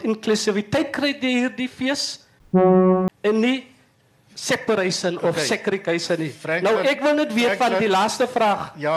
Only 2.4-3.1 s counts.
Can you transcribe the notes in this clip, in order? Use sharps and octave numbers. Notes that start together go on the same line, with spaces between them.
F#3